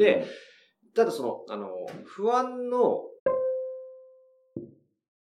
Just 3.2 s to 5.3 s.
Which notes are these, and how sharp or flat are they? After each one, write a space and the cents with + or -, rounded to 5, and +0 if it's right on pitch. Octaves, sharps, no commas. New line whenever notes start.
C5 -15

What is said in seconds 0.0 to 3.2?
で、ただその、あの、不安の